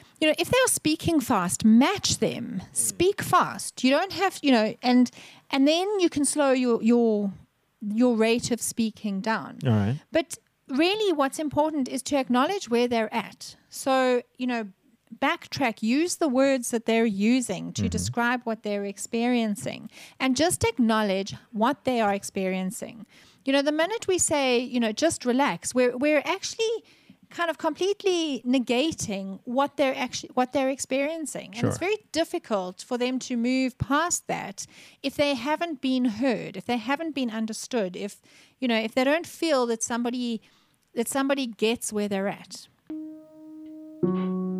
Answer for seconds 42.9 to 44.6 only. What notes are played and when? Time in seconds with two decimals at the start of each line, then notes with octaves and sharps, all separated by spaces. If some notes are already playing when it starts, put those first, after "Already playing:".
Already playing: D#4
44.03 F#3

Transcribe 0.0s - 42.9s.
you know, if they are speaking fast, match them. Speak fast. You don't have, you know, and and then you can slow your your your rate of speaking down. All right. But really what's important is to acknowledge where they're at. So, you know, backtrack, use the words that they're using to mm-hmm. describe what they're experiencing and just acknowledge what they are experiencing. You know, the minute we say, you know, just relax, we're we're actually kind of completely negating what they're actually what they're experiencing. And it's very difficult for them to move past that if they haven't been heard, if they haven't been understood, if you know, if they don't feel that somebody that somebody gets where they're at.